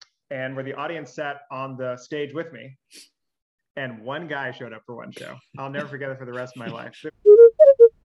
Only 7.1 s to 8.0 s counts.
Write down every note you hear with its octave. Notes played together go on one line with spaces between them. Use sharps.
G#4
A#4
D#5
C#5
A#4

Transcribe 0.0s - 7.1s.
and where the audience sat on the stage with me and one guy showed up for one show. I'll never forget it for the rest of my life.